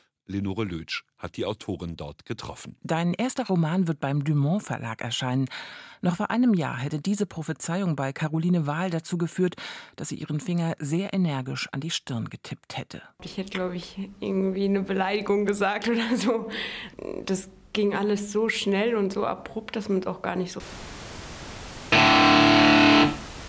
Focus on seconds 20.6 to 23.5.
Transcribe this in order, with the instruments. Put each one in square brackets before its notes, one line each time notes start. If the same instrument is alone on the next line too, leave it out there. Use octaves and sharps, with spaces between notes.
[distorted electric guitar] A2 D3